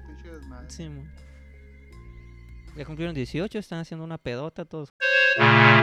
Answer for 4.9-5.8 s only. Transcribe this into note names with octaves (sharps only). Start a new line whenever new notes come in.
C5 C#5
A#2 C#3 A3